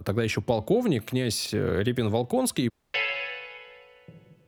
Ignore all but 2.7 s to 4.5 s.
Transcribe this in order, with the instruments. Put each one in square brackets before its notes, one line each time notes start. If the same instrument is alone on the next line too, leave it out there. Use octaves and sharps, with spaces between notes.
[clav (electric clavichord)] A4 B4 C#5 F5 F#5 G#5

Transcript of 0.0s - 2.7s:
тогда еще полковник, князь э, Репин-Волконский,